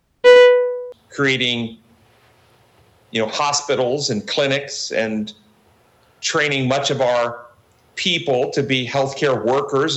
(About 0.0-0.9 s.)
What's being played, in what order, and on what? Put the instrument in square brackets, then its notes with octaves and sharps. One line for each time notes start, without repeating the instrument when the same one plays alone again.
[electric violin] B4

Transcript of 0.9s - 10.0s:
creating, you know, hospitals and clinics and training much of our people to be healthcare workers.